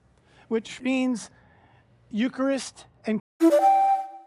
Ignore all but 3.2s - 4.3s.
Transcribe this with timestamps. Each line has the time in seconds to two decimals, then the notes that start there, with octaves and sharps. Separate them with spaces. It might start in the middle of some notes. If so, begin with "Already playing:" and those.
3.41 E4
3.51 D5
3.61 G5